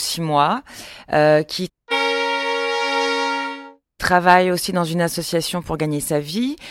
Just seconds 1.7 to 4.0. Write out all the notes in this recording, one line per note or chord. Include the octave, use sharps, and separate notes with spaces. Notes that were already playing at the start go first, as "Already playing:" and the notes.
C#4 A#4